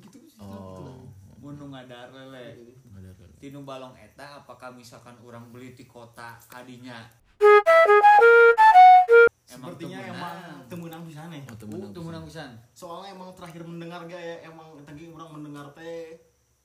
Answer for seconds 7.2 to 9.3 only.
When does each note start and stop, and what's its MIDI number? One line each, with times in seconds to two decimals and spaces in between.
7.41 7.58 68
7.66 7.87 76
7.87 8.01 68
8.02 8.17 80
8.20 8.50 70
8.58 8.70 81
8.73 8.96 78
9.09 9.22 70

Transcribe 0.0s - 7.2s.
gitu sih gitu Oh. Gunung ngadar lele. Tinu balong eta apakah misalkan orang beli di kota kadinya